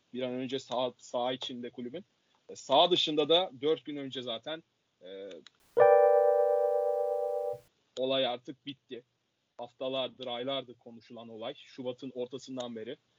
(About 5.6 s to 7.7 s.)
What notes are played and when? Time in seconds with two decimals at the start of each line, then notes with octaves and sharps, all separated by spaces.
5.77 A#4 B4 D5 G5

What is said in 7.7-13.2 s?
olay artık bitti. Haftalardır, aylardır konuşulan olay. Şubat'ın ortasından beri